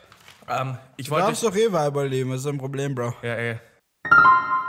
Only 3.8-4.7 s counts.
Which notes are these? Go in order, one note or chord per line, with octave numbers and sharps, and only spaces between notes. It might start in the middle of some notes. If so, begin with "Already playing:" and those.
A#6
F6
E6
C6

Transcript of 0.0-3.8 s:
Ähm, ich Du wollte, darfst doch eh Weiber leben, das ist ein Problem, Bro. ja, ey,